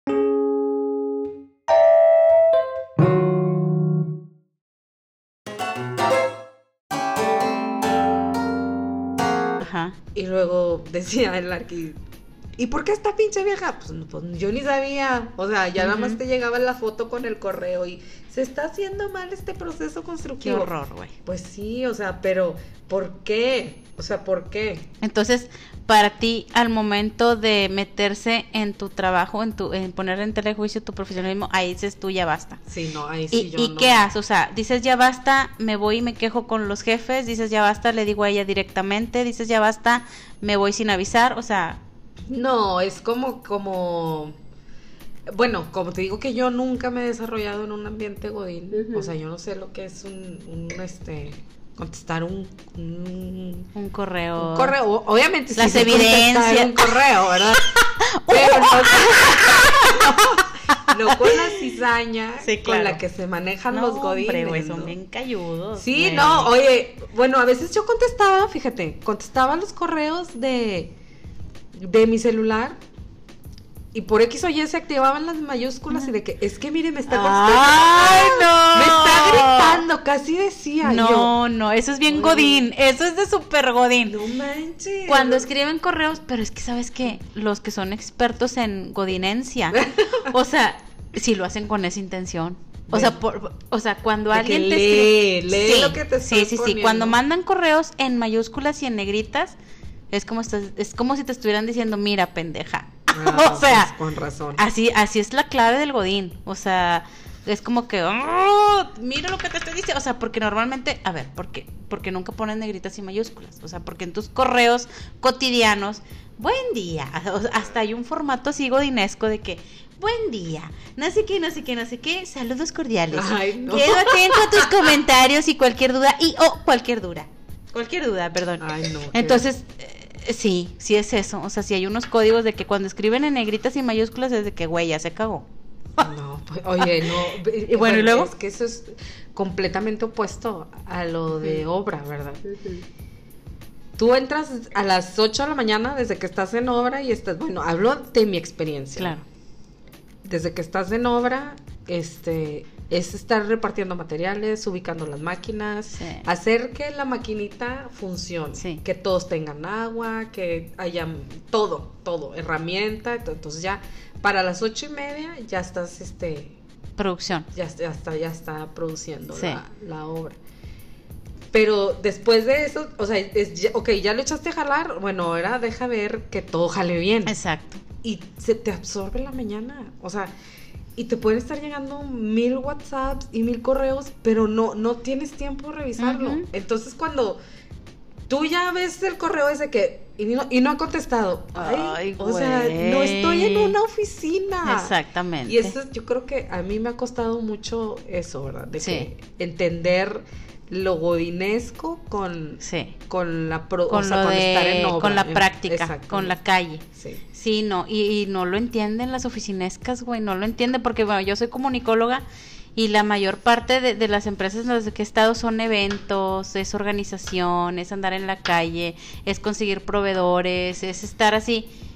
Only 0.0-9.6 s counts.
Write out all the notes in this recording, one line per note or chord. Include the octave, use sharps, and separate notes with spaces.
C#4 G#4
D5 E5 G5 A#5
C5
D#3 F#3 F4 F#4
G#3
A3 F#5 A5
B2
A2 E3 F4 G4 E5 A#5
C5 C#5 D#5 E5 G#5
C#4 E4 G4
G3 A3 A4
C4
F2 G3 A4 G#5 A5
A#4
F3 A#3 F#4 G#4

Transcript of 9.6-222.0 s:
Ajá. Y luego decía el arqui, ¿y por qué esta pinche vieja? Pues, pues yo ni sabía, o sea, ya nada más te llegaba la foto con el correo y se está haciendo mal este proceso constructivo. Qué horror, güey. Pues sí, o sea, pero ¿por qué? O sea, ¿por qué? Entonces, para ti, al momento de meterse en tu trabajo, en tu, en poner en telejuicio tu profesionalismo, ahí dices tú ya basta. Sí, no, ahí sí ¿Y, yo ¿y qué haces? O sea, dices ya basta, me voy y me quejo con los jefes, dices ya basta, le digo a ella directamente, dices ya basta, me voy sin avisar, o sea. No, es como, como bueno, como te digo que yo nunca me he desarrollado en un ambiente godín, o sea, yo no sé lo que es un, un este contestar un, un, correo. Un correo, obviamente las evidencias. un correo, ¿verdad? Pero no, con la cizaña con la que se manejan los godines. Hombre, son bien cayudos. Sí, no, oye, bueno, a veces yo contestaba, fíjate, contestaba los correos de de mi celular y por X o Y se activaban las mayúsculas y de que es que mire me está ¡Ay, no! Me está gritando, casi decía No, no, eso es bien godín, eso es de super godín. No manches. Cuando escriben correos, pero es que sabes que los que son expertos en godinencia, o sea, si lo hacen con esa intención. O sea, por, o sea, cuando alguien te lee, lee lo que te Sí, sí, sí, cuando mandan correos en mayúsculas y en negritas, es como estás, es como si te estuvieran diciendo, "Mira, pendeja." Ah, o sea, pues, con razón. Así, así es la clave del Godín. O sea, es como que, oh, mira lo que te estoy diciendo. O sea, porque normalmente, a ver, ¿por qué? Porque nunca ponen negritas y mayúsculas. O sea, porque en tus correos cotidianos, buen día. hasta hay un formato así godinesco de que, buen día. No sé qué, no sé qué, no sé qué. Saludos cordiales. Ay, no. Quedo atento a tus comentarios y cualquier duda. Y, oh, cualquier duda. Cualquier duda, perdón. Ay, no. Entonces, Sí, sí es eso. O sea, si hay unos códigos de que cuando escriben en negritas y mayúsculas es de que, güey, ya se cagó. No, pues, oye, no. y bueno, y luego. Es que eso es completamente opuesto a lo de obra, ¿verdad? Tú entras a las 8 de la mañana desde que estás en obra y estás. Bueno, hablo de mi experiencia. Claro. Desde que estás en obra, este es estar repartiendo materiales, ubicando las máquinas, hacer que la maquinita funcione, que todos tengan agua, que haya todo, todo, herramienta, entonces ya para las ocho y media ya estás, este, producción, ya, está, ya está produciendo la, obra. Pero después de eso, o sea, es, ok, ya lo echaste a jalar, bueno, ahora deja ver que todo jale bien. Exacto. Y se te absorbe la mañana, o sea, y te pueden estar llegando mil WhatsApps y mil correos, pero no, no tienes tiempo de revisarlo. Entonces cuando tú ya ves el correo ese que y no, y no ha contestado. Ay, o sea, no estoy en una oficina. Exactamente. Y eso yo creo que a mí me ha costado mucho eso, ¿verdad? De que entender lo godinesco con, con la con, con la práctica, con la calle. Sí. Sí, no, y, no lo entienden las oficinescas, güey, no lo entienden porque, bueno, yo soy comunicóloga y la mayor parte de, las empresas en las que he estado son eventos, es organización, es andar en la calle, es conseguir proveedores, es estar así.